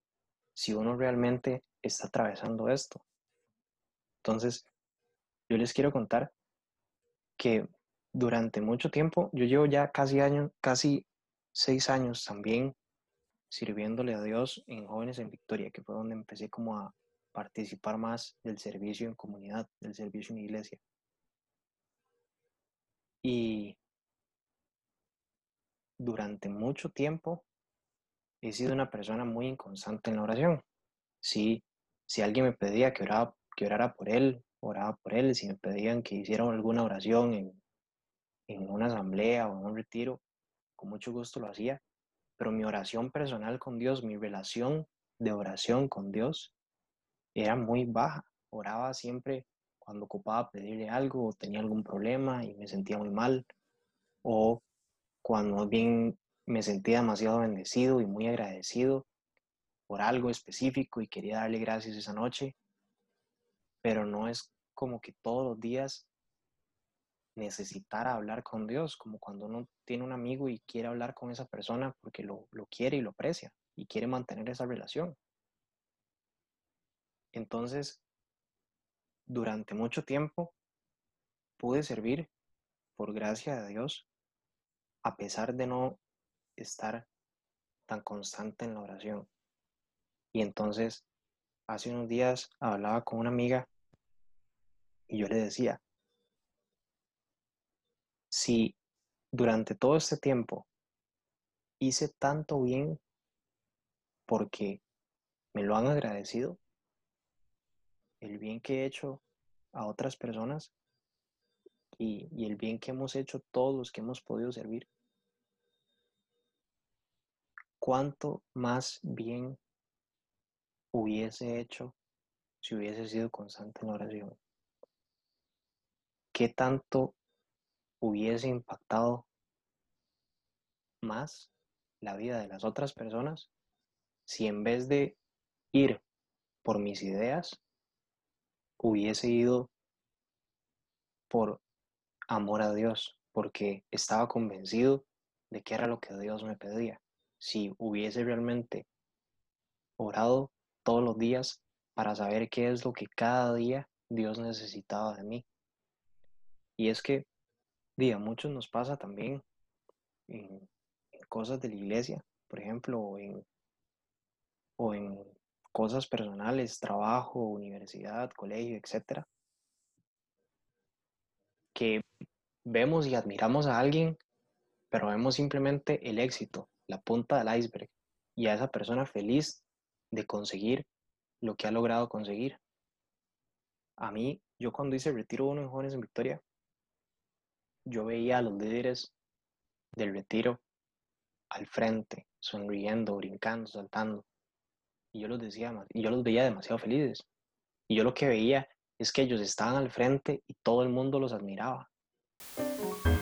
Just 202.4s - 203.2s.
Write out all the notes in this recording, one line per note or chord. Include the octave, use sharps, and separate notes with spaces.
C4 D4
F#3 G#3
C#6
G#1 E2 G#2 G6